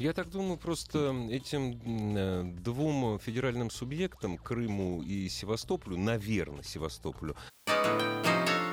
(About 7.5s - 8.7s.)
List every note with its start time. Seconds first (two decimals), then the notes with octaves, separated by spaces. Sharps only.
7.67 G#3 B3 C#4 D#4 D5
7.84 A2 D3 B3
7.99 G5
8.24 C3 F3 G3 C#4 D#4 C5
8.46 D4 A4 C#5 F5 A#5